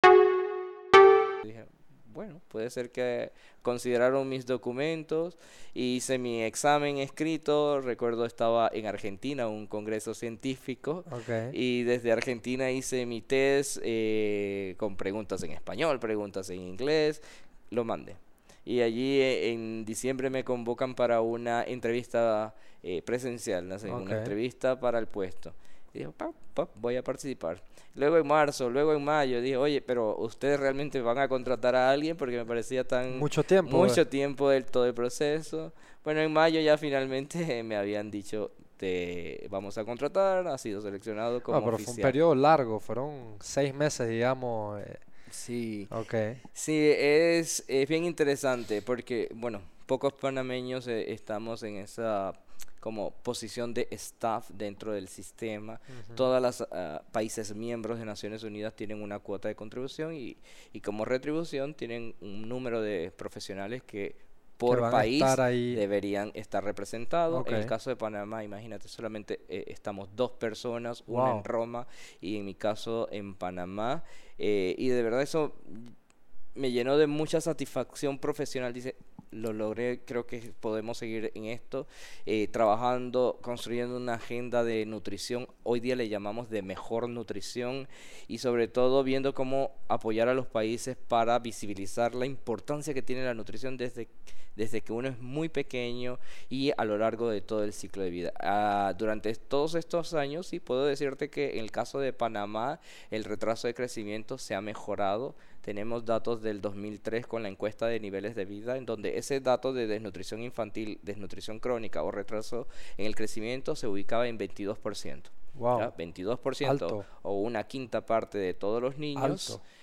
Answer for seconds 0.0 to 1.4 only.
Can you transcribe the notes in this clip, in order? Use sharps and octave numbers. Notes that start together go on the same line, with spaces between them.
F#4 G#4
G4 A4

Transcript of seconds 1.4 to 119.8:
Dije, bueno, puede ser que consideraron mis documentos, hice mi examen escrito, recuerdo estaba en Argentina, un congreso científico, y desde Argentina hice mi test eh, con preguntas en español, preguntas en inglés, lo mandé. Y allí eh, en diciembre me convocan para una entrevista eh, presencial, ¿no? una entrevista para el puesto. Y dijo, voy a participar. Luego en marzo, luego en mayo, dije, oye, pero ustedes realmente van a contratar a alguien porque me parecía tan... Mucho tiempo. Mucho eh. tiempo del todo el proceso. Bueno, en mayo ya finalmente me habían dicho, te vamos a contratar, ha sido seleccionado como... No, pero fue un periodo largo, fueron seis meses, digamos. Eh. Sí. Ok. Sí, es, es bien interesante porque, bueno, pocos panameños eh, estamos en esa como posición de staff dentro del sistema. Todos los ah, países miembros de Naciones Unidas tienen una cuota de contribución y, y como retribución tienen un número de profesionales que por país deberían estar representados. En el caso de Panamá, imagínate, solamente eh, estamos dos personas, una en Roma y en mi caso en Panamá. Eh, y de verdad eso me llenó de mucha satisfacción profesional. Dice, lo logré, creo que podemos seguir en esto, eh, trabajando, construyendo una agenda de nutrición, hoy día le llamamos de mejor nutrición y sobre todo viendo cómo apoyar a los países para visibilizar la importancia que tiene la nutrición desde, desde que uno es muy pequeño y a lo largo de todo el ciclo de vida. Ah, durante todos estos años, sí puedo decirte que en el caso de Panamá, el retraso de crecimiento se ha mejorado. Tenemos datos del 2003 con la encuesta de niveles de vida en donde ese dato de desnutrición infantil, desnutrición crónica o retraso en el crecimiento se ubicaba en 22%. Wow. 22% o una quinta parte de todos los niños